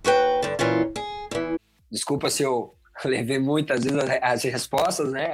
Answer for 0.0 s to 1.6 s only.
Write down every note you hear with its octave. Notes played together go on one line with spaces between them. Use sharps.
D#2 F#4 B4 G5
G2 D3
A#2 E3 C#4 F4
G#4
E2 E3